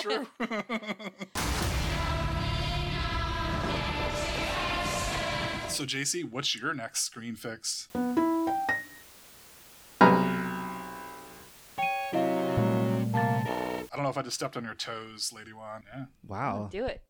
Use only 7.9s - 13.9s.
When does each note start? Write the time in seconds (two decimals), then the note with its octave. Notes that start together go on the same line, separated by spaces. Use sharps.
7.95 B3
8.17 E4
8.47 G5
8.69 A#6
10.01 B1 C3 B4 G#5 A#5 F6
11.78 C#5 G5 D#7
12.13 F#3 C4 E4 G4 D#5 F5
12.57 A#2 G3 A3
13.14 C3 A#3 A5 A6
13.45 B1 A4 A#4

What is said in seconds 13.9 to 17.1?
I don't know if I just stepped on your toes, Lady One. Yeah. Wow. Do it.